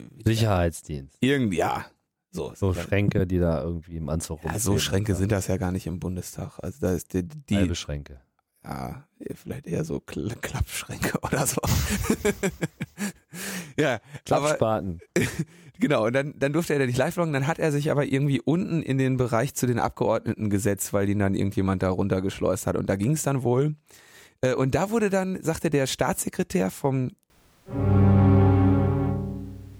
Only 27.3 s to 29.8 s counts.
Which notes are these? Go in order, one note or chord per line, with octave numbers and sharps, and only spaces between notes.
B1 G2 C#3 G3 C#4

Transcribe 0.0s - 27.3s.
Sicherheitsdienst. Irgendwie, ja. So, so Schränke, die da irgendwie im Anzug Ja, so Schränke sind das ja gar nicht im Bundestag. Also da ist die, die Halbe Schränke. Ja, vielleicht eher so Kl Klappschränke oder so. ja, Klappspaten. Aber, genau, und dann, dann durfte er da nicht live loggen, dann hat er sich aber irgendwie unten in den Bereich zu den Abgeordneten gesetzt, weil ihn dann irgendjemand da runtergeschleust hat. Und da ging es dann wohl. Äh, und da wurde dann, sagte der Staatssekretär vom